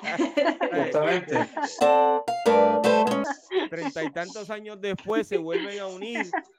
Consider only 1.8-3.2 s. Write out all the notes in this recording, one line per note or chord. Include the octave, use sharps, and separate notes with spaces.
C4 A4 D5 F#5
F5
G2 A3 A#4 B4 D5
G3 A3 A4 B4 C5
G#3 C#4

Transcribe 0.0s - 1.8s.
Justamente.